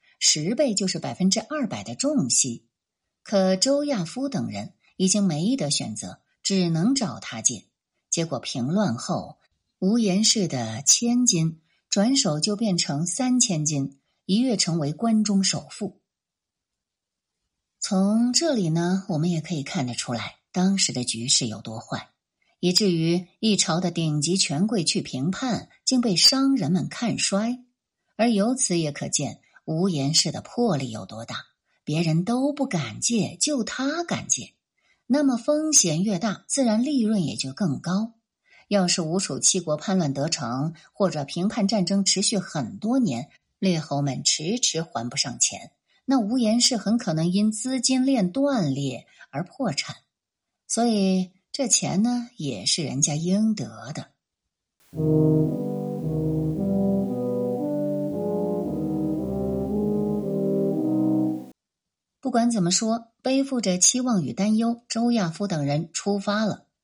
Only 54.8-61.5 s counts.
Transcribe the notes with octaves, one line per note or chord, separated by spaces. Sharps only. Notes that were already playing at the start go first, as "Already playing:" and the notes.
F2 C3 D#3
D3 G3 B3
D2 C3 D#3
F2 C3 G3 B3
B2 G3 B3
D3 G3 D4
G2 F3 G#3 D4 F4
D#2 D3 G3 B3 D#4
D2 C3 G3 C4 G4
D#2 D3 G#3
D#3 G3 C4 G4
C3 G3 B3 D#4